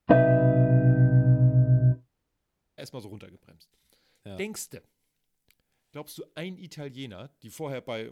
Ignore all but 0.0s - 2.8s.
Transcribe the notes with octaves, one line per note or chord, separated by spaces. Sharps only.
B1 C3 D#4 B4 E5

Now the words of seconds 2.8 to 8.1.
erstmal so runtergebremst. Ja. Denkste, glaubst du, ein Italiener, die vorher bei